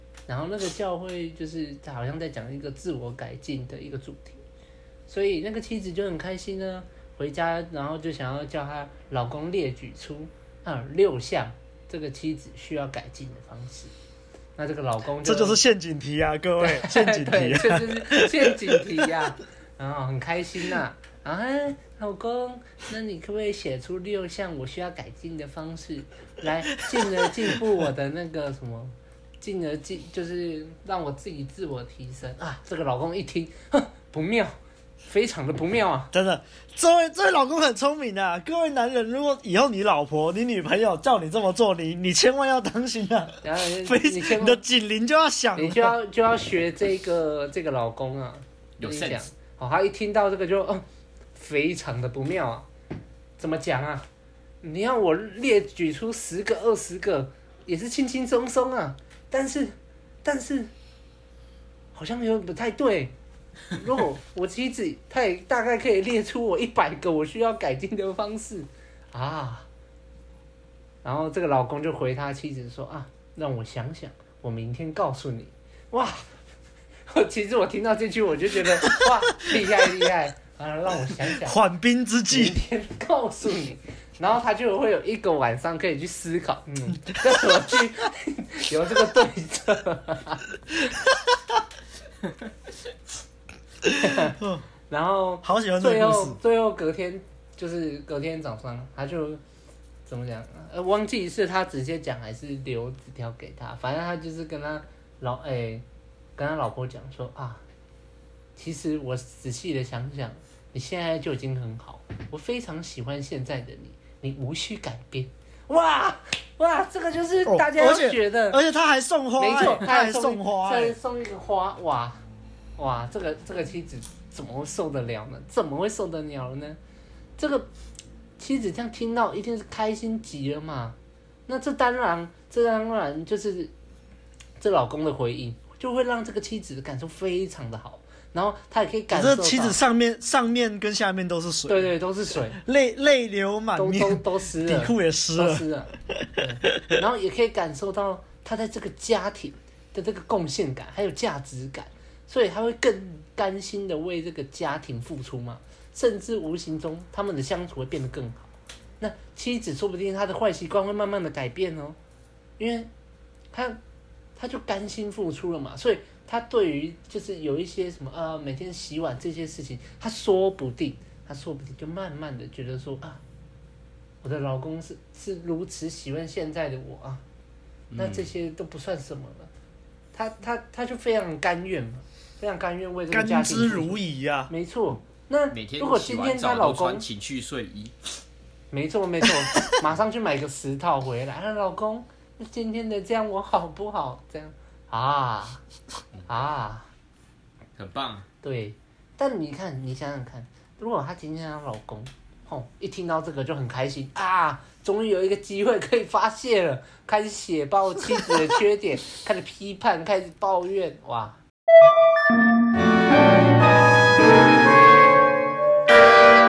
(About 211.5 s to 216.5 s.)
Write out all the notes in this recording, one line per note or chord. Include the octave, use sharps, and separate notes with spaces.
E5
D6
D6
A6
A#3
F2 A3 F#4 D5
A#2 F3 G#3 C#4 D4 G5
G2 B4 D#5 G#5 A5 D#6
C3 A#3 D#4 A4
D3 C5 C#5
D5
A#3 E4 G4 B4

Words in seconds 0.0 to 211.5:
然后那个教会就是他好像在讲一个自我改进的一个主题，所以那个妻子就很开心呢，回家然后就想要叫她老公列举出啊六项这个妻子需要改进的方式，那这个老公就这就是陷阱题啊，各位， 陷阱题，这就是陷阱题呀。然后很开心呐、啊，啊，老公，那你可不可以写出六项我需要改进的方式，来进而进步我的那个什么，进而进就是让我自己自我提升啊？这个老公一听，哼，不妙。非常的不妙啊！真的，这位这位老公很聪明啊！各位男人，如果以后你老婆、你女朋友叫你这么做，你你千万要当心啊！然后非你的警铃就要响，你就要就要学这个这个老公啊！有 sense。好，他一听到这个就，嗯，非常的不妙啊！怎么讲啊？你要我列举出十个、二十个，也是轻轻松松啊！但是，但是，好像有点不太对。如果我妻子，她也大概可以列出我一百个我需要改进的方式啊。然后这个老公就回他妻子说啊，让我想想，我明天告诉你。哇，我 其实我听到这句我就觉得哇，厉害厉害啊，让我想想，缓兵之计，明天告诉你。然后他就会有一个晚上可以去思考，嗯，要怎么去有这个对策。然后好喜欢最后最后隔天就是隔天早上，他就怎么讲？呃，忘记是他直接讲还是留纸条给他，反正他就是跟他老哎、欸，跟他老婆讲说啊，其实我仔细的想想，你现在就已经很好，我非常喜欢现在的你，你无需改变。哇哇，这个就是大家要学的，哦、而，且他还送花、欸，没错，他还送，花、欸，再送一个花，哇。哇，这个这个妻子怎么会受得了呢？怎么会受得了呢？这个妻子这样听到一定是开心极了嘛。那这当然，这当然就是这老公的回应，就会让这个妻子的感受非常的好。然后他也可以感受到，这妻子上面上面跟下面都是水，对对，都是水， 泪泪流满面，都都都湿了，底裤也湿了，湿了。然后也可以感受到他在这个家庭的这个贡献感，还有价值感。所以他会更甘心的为这个家庭付出嘛，甚至无形中他们的相处会变得更好。那妻子说不定他的坏习惯会慢慢的改变哦，因为他他就甘心付出了嘛，所以他对于就是有一些什么啊，每天洗碗这些事情，他说不定他说不定就慢慢的觉得说啊，我的老公是是如此喜欢现在的我啊，那这些都不算什么了，他他他就非常甘愿嘛。非常甘愿为这个家庭，甘之如饴呀。没错，那如果今天她老公穿情趣睡衣，没错没错，马上去买个十套回来。她老公，今天的这样我好不好？这样啊啊，很棒。对，但你看，你想想看，如果她今天她老公，哦，一听到这个就很开心啊，终于有一个机会可以发泄了，开始写报妻子的缺点，开始批判，开始抱怨，哇！